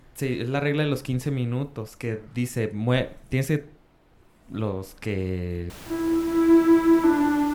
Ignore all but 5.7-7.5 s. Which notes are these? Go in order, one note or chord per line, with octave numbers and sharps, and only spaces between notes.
E4
E4
D4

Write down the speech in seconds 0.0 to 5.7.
sí, es la regla de los 15 minutos que dice, mue- tienes que los que